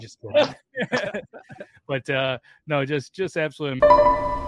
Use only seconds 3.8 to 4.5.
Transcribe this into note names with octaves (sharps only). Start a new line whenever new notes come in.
D5
B5
D5
B5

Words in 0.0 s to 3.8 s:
just kidding. but uh, no, just just absolutely